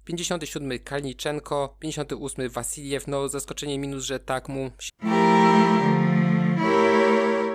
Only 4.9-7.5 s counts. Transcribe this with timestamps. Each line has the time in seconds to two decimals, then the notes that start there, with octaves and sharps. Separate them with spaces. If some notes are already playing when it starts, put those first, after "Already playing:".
5.03 F3 A3 E4 G4 A#4
5.82 D3 F3 A3
6.61 A3 E4 G4 A#4 C#5